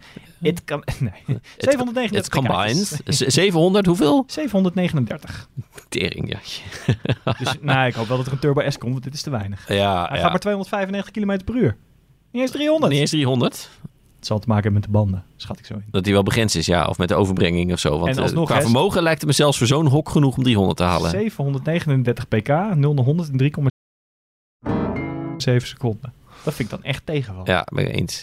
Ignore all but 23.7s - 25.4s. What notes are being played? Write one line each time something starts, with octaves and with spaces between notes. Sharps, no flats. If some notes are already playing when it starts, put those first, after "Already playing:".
A#1 F2 B2 D#3 G3 A3 D4
C#3 E3 C7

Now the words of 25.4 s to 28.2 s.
3,7 seconden. Dat vind ik dan echt tegenval. Ja, ben ik eens.